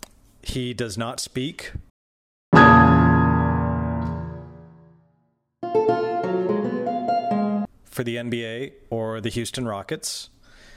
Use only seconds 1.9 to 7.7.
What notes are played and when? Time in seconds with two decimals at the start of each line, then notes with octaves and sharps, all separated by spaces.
2.53 E2 A#2 C#3 A5 D#6 G#6
5.63 F4
5.75 A4
5.88 F4
6.23 F#3
6.49 G#3
6.64 B3
6.86 F5
7.08 F5
7.31 G#3